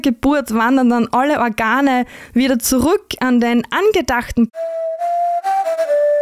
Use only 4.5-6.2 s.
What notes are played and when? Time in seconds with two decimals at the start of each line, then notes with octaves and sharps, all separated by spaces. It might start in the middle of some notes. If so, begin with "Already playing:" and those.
4.55 E5
4.99 F5
5.43 G5
5.65 E5
5.78 E5
5.87 D5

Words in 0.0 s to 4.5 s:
Geburt wandern dann alle Organe wieder zurück an den angedachten